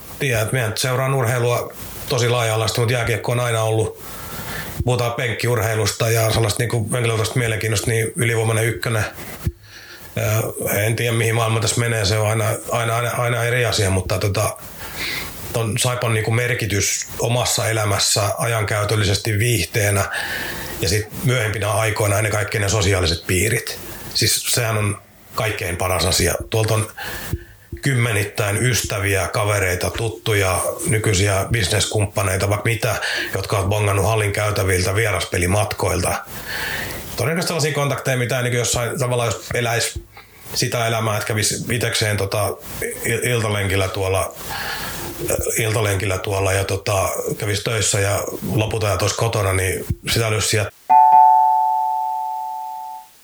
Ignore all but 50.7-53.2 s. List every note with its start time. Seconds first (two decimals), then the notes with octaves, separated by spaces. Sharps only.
50.90 F#5 A5
51.12 F#5 A5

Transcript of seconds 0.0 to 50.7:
tiedä. Että meidän seuraan urheilua tosi laaja-alaista, mutta jääkiekko on aina ollut puhutaan penkkiurheilusta ja sellaista niin henkilökohtaisesta mielenkiinnosta, niin ylivoimainen ykkönen. En tiedä, mihin maailma tässä menee, se on aina, aina, aina, aina eri asia, mutta tota, ton Saipan niin merkitys omassa elämässä ajankäytöllisesti viihteenä ja sitten myöhempinä aikoina ennen kaikkea ne sosiaaliset piirit. Siis sehän on kaikkein paras asia. Tuolta on kymmenittäin ystäviä, kavereita, tuttuja, nykyisiä bisneskumppaneita, vaikka mitä, jotka ovat bongannut hallin käytäviltä vieraspelimatkoilta. Todennäköisesti sellaisia kontakteja, mitä niin jossain tavalla, jos eläisi sitä elämää, että kävisi itsekseen tota, iltalenkillä tuolla iltalenkillä tuolla ja tota, kävisi töissä ja lopulta ja tuossa kotona, niin sitä olisi sieltä